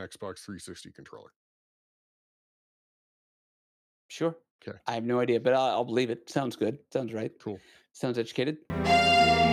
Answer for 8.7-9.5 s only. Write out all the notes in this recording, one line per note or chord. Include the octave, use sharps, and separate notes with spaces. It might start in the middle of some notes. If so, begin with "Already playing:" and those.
Already playing: E2 E3 G3 C4
F5
E2 E3 A#3